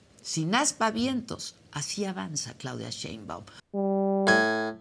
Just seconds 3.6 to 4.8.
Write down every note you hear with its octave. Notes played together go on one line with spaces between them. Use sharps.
G3
A2 G#5